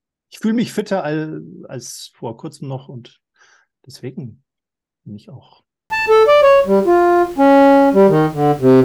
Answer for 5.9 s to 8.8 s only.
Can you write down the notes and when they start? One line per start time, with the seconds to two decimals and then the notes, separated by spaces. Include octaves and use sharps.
5.92 A5
6.09 A4
6.28 D5
6.43 C#5
6.66 G3
6.86 F4
7.38 C#4
7.94 G3
8.09 D#3
8.34 D3
8.61 C3